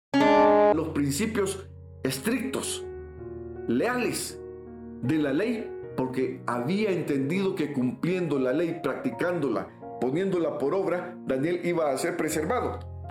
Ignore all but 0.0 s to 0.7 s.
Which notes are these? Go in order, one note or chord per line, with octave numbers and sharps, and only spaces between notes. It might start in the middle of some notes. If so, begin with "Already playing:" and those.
C#4
G#3 D4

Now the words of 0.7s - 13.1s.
los principios estrictos, leales de la ley, porque había entendido que cumpliendo la ley, practicándola, poniéndola por obra, Daniel iba a ser preservado.